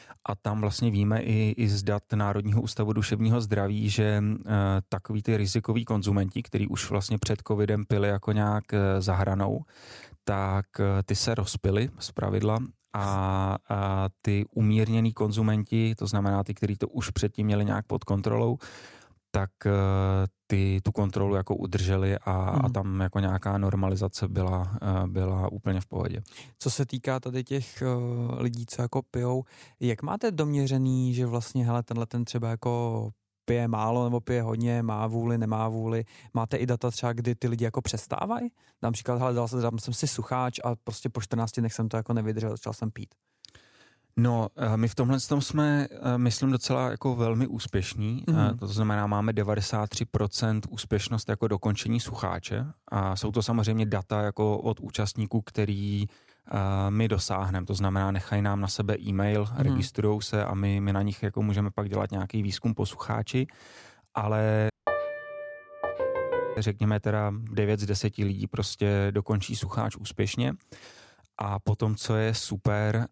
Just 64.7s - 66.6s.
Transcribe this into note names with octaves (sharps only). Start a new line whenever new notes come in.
D5
D5
C5
C5
B4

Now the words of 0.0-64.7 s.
A tam vlastně víme i, i z dat Národního ústavu duševního zdraví, že uh, takový ty rizikoví konzumenti, který už vlastně před covidem pili jako nějak uh, zahranou, tak ty se rozpily z pravidla a, a ty umírněný konzumenti, to znamená ty, kteří to už předtím měli nějak pod kontrolou, tak uh, ty tu kontrolu jako udrželi a, hmm. a tam jako nějaká normalizace byla, uh, byla úplně v pohodě. Co se týká tady těch uh, lidí, co jako pijou, jak máte doměřený, že vlastně hele, tenhle ten třeba jako pije málo nebo pije hodně, má vůli, nemá vůli. Máte i data třeba, kdy ty lidi jako přestávají? Například, hele, dal jsem, dal jsem si sucháč a prostě po 14 dnech jsem to jako nevydržel, začal jsem pít. No, eh, my v tomhle tom jsme, eh, myslím, docela jako velmi úspěšní. Mm-hmm. To znamená, máme 93% úspěšnost jako dokončení sucháče a jsou to samozřejmě data jako od účastníků, který my dosáhneme. To znamená, nechají nám na sebe e-mail, hmm. registrují se a my, my na nich jako můžeme pak dělat nějaký výzkum poslucháči ale